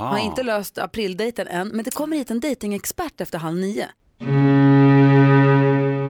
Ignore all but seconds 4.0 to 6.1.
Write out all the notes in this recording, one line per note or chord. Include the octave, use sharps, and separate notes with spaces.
C#3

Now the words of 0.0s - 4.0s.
Har inte löst aprildejten än, men det kommer hit en dejtingexpert efter halv nio.